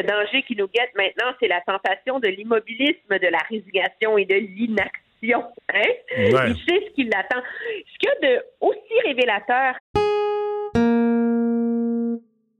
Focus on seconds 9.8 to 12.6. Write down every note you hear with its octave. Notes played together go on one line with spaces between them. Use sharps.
G#4
A#3